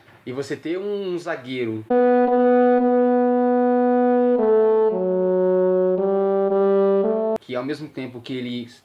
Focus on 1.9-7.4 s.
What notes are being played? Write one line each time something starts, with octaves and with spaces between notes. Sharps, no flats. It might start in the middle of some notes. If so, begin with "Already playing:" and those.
Already playing: B3
B3
B3
A3
F#3
G3
G3
A3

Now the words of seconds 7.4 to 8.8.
que ao mesmo tempo que ele